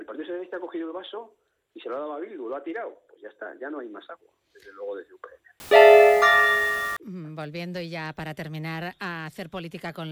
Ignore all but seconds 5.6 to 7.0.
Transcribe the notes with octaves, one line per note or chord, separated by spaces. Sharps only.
G#4 D5 E5 F5 A5
D6 F6 A6 A#6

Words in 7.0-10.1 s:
Mm, volviendo ya para terminar a hacer política con